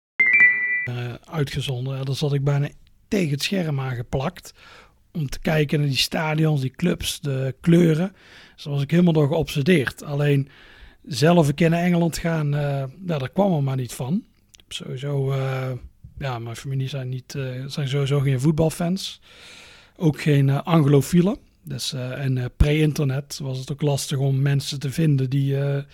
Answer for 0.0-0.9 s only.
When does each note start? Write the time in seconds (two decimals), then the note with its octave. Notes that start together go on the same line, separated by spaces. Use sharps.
0.20 C7
0.27 B6
0.33 D7
0.40 B6